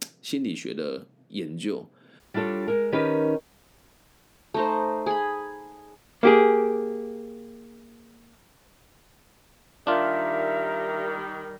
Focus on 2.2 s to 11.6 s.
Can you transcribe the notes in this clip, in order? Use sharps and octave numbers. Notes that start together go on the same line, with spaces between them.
G3 D4 F4 A4 C#5
G#3 A#4
D#3 C#4 D#4 G4 A#4 B4
A3 D#4 C5
G#4 B5
A#3 G4 G#4
D#3 G3 D4 F4 A#4 E5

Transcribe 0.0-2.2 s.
心理学的研究。